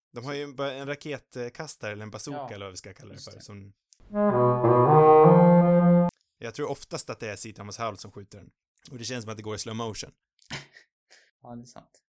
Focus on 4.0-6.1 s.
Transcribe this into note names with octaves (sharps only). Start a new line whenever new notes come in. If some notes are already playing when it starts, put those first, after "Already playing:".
G#3
B2
A#2
B2
D#3
F3
F3
F3